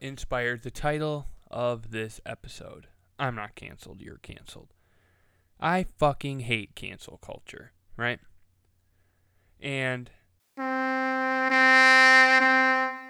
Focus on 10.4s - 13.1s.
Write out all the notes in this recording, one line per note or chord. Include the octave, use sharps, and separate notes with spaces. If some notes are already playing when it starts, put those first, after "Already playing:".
C4
C4
C4